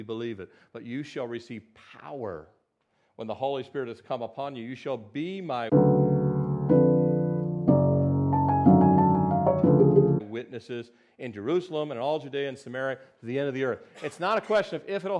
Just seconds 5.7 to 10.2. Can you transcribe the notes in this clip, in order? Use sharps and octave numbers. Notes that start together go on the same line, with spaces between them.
D2 C#3 F#3 B4
F2 D3 F3 B4
F#1 F#2 C#3 D5
A5
G#5
G#1 F#2 D3 F#3 F5
G#5
A5
G#5
F5
C#5
D2 C#3 F3 B4
G#4
G#4